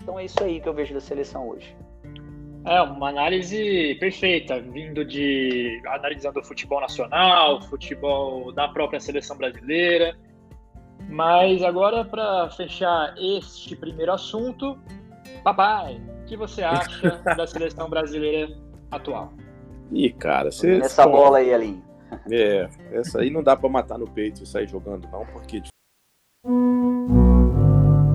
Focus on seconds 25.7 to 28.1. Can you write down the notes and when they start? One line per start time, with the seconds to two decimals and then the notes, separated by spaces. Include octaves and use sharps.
26.46 B3
27.09 B1 B2
27.53 G#1 D3